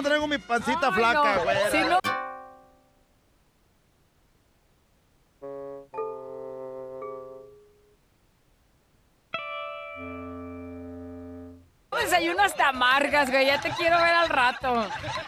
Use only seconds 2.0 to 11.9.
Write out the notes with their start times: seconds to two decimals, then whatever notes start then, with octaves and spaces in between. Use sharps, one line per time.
2.04 C4 F#4 D5 G5
5.42 C#3
5.94 C3 A4 A5
7.02 G#4
9.34 D5 E5
9.95 F2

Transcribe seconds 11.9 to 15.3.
desayunas te amargas, güey. Ya te quiero ver al rato.